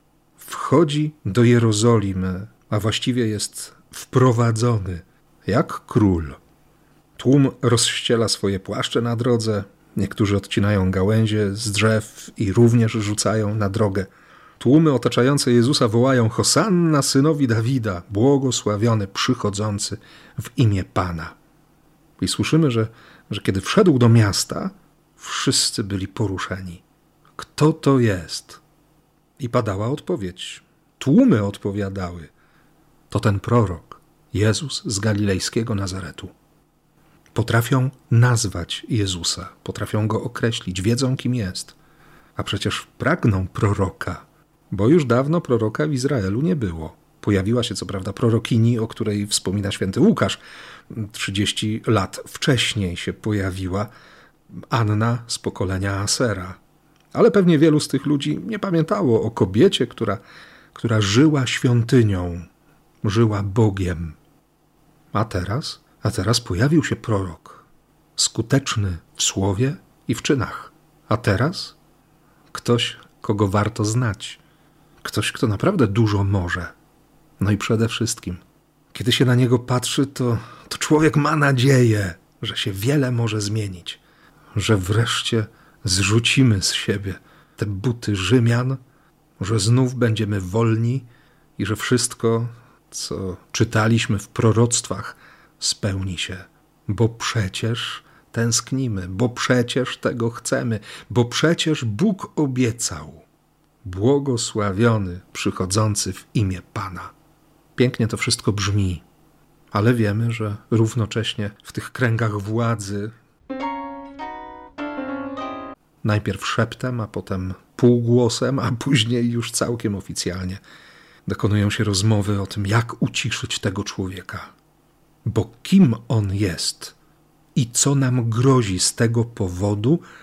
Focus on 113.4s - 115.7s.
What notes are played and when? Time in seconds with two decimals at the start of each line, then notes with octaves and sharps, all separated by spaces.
113.50 C4
113.60 C#4 C#5 F5 A#5 C#6
114.19 D#4 F#4 B4
114.78 D4 E4 A4 C#5 F5
114.97 C4
115.08 C#4
115.37 E4 G4 C5 D#5